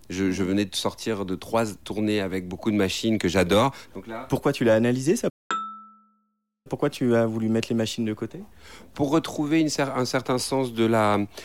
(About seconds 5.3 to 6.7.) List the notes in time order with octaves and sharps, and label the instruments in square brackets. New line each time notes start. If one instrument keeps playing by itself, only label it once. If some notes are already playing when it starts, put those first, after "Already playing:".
[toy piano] E6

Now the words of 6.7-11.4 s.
Pourquoi tu as voulu mettre les machines de côté? Pour retrouver une cer- un certain sens de la,